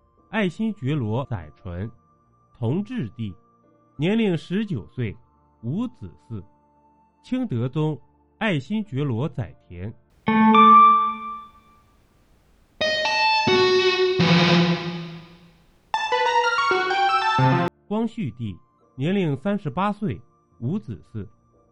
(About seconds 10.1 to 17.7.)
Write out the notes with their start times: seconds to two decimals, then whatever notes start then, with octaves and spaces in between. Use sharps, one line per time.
10.28 A3
10.55 D6
12.81 D#5
13.05 A5
13.48 F#4
14.20 E3 F3
15.94 A5
16.12 B4
16.26 A#5
16.44 F6
16.58 C#6
16.71 F#4
16.90 G5
17.09 E6
17.22 A5
17.38 C3
17.52 F3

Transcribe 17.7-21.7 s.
光绪帝，年龄三十八岁，无子嗣。